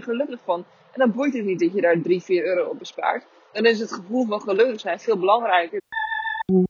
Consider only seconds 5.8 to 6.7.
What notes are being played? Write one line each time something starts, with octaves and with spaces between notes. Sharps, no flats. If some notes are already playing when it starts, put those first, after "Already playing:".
A5
F#3